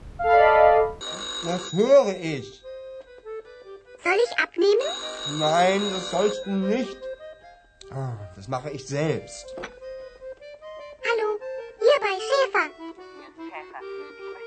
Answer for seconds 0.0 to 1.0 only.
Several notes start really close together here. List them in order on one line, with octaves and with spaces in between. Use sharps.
F5 A4 B5 D5 D#5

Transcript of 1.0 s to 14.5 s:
das höre ich. Ich abnehmen? Nein, das sollst du nicht. Ah, Das mache ich selbst. Hallo, hier bei Schäfer.